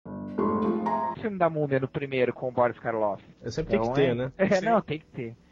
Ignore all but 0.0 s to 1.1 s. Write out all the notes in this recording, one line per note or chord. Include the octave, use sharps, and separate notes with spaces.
G1
F1 G#2 A3 C6 C#6
F3 G#3 C4
E5 G#5 A#5 C6